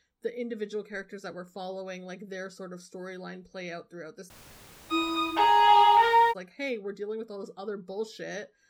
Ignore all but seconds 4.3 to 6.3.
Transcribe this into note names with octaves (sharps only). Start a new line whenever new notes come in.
E4 D#6
G#4 A#5
A#4